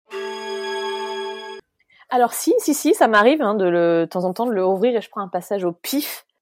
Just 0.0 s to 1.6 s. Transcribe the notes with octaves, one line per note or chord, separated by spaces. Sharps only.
A3 G4 G#6